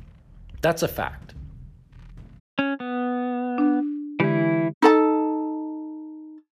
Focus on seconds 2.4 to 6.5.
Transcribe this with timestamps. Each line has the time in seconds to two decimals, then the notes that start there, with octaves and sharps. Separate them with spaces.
2.59 C#4
2.80 B3
3.58 D4
4.20 D3 E3 G#3 E4 G4
4.82 D#4 A4 A5